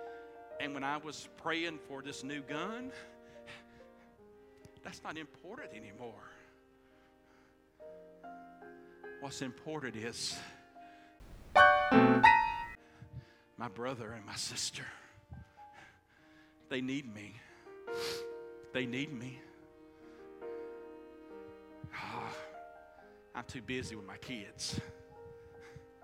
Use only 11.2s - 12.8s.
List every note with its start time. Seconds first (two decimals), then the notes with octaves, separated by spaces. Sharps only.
11.56 D5 F#5 C#6 F#6 G6
11.91 B2 A3 C4
12.23 A5 A#5 A#6 B6 D#7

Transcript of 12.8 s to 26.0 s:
my brother and my sister. They need me. They need me. Oh, I'm too busy with my kids.